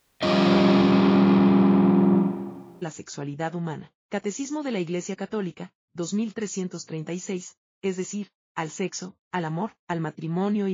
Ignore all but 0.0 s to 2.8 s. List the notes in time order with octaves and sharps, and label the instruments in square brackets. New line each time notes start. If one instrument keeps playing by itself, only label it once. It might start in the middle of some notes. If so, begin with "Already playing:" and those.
[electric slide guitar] F3 G3 C#4 F4 G4 D#5